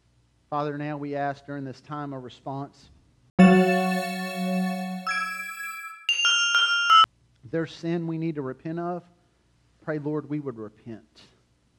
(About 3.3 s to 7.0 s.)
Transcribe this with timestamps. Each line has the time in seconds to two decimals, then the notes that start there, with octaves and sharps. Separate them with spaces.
3.39 F#3 C#5 F5 F#5 A6 E7
5.07 E6 G#6 D7
6.09 F7
6.25 F6
6.55 F6
6.90 E6